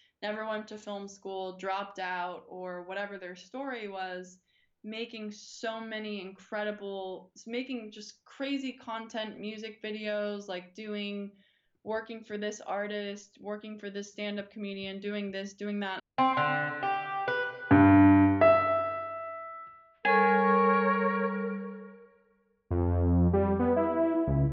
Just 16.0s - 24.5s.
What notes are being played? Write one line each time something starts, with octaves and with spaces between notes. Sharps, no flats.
C4
D3
G4
B4
G2
E5
G3 A4 A#4 C#5 G#5
F2
G3
B3
E4
C#2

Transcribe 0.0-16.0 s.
never went to film school, dropped out, or whatever their story was, making so many incredible, making just crazy content, music videos, like doing, working for this artist, working for this stand up comedian, doing this, doing that.